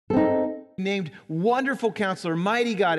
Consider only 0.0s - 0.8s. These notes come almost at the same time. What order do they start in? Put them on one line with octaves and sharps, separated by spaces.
A4 C4 D#4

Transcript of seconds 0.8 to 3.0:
named Wonderful Counselor, Mighty God,